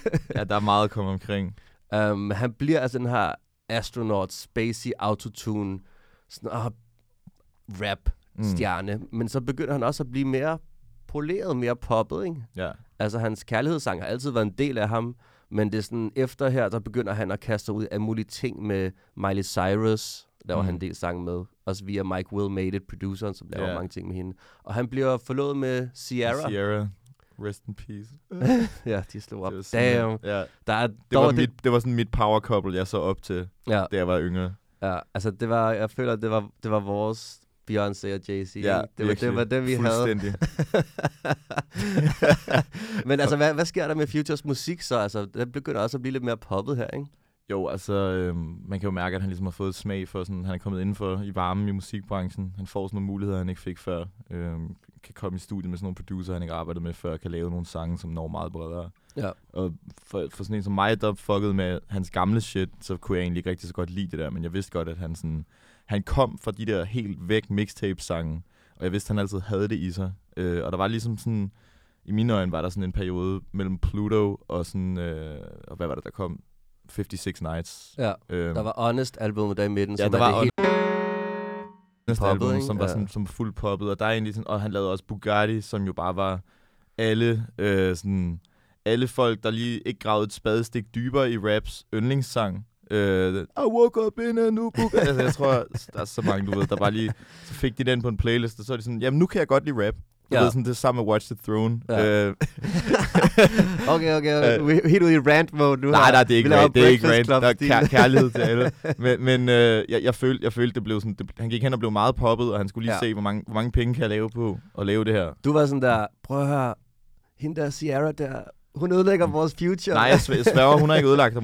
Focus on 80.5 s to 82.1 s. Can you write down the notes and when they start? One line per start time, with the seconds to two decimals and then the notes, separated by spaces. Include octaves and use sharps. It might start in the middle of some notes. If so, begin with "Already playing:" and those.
80.58 G3
80.63 F#3 G#3